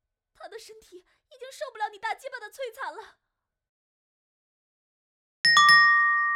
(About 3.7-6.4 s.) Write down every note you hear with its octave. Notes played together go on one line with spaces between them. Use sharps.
A#6
D6
A#6